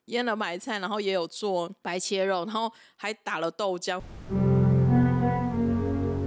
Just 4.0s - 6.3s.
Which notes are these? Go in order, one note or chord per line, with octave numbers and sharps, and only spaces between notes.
F2 C3 G3
B3
B3
F#2 C#3 A#3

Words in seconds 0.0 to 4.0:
腌了白菜，然后也有做白切肉，然后还打了豆浆。